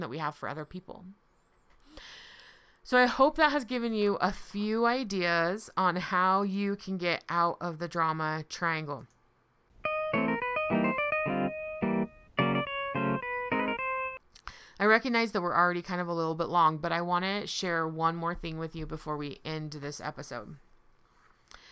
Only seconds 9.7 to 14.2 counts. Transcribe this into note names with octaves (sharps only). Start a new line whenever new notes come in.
D#5
E3 A3 C4 C#5
A#4
B4
D#5
E3 G3 A#3 D#4
C5
D5
D#5
D3 G3 C4 F4
E3 G3 A#3
C#3 F#3 A#3 C#4 D5
D5
C#5
C#3 F#3 A3 C#4 C5
B4
G#3 C4 D#4 A#4
B4
A#4
C5